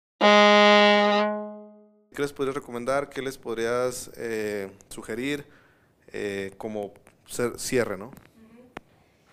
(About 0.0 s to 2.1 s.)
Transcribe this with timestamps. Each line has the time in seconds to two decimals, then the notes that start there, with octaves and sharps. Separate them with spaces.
0.22 G#3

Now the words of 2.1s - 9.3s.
¿Qué les podrías recomendar? ¿Qué les podrías eh, sugerir eh, como cierre, no?